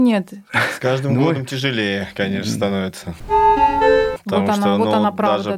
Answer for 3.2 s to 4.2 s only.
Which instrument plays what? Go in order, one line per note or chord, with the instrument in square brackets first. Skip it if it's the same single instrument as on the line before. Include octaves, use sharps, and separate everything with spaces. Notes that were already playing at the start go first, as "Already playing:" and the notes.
[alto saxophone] G#4 [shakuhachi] A5
[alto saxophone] C#4
[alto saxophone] A4 [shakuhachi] C5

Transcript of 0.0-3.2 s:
нет? С каждым Ну, годом тяжелее, конечно, становится.